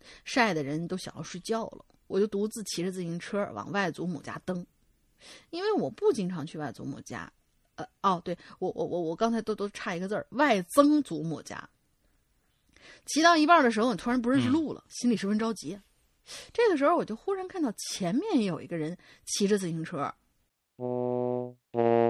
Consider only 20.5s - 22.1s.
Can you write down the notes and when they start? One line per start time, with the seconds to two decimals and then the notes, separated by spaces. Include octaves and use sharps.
20.81 B2
21.75 A#2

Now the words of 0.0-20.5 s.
晒的人都想要睡觉了。我就独自骑着自行车往外祖母家蹬，因为我不经常去外祖母家。呃，哦，对我我我我刚才都都差一个字儿，外曾祖母家。骑到一半的时候，我突然不认识路了，心里十分着急。这个时候，我就忽然看到前面有一个人骑着自行车，